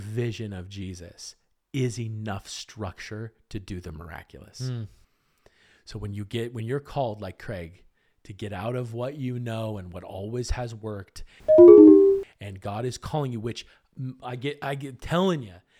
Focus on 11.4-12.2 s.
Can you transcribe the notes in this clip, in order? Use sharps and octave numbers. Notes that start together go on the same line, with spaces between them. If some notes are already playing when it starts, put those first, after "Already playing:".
D#5
F4
G#4
D#4
G4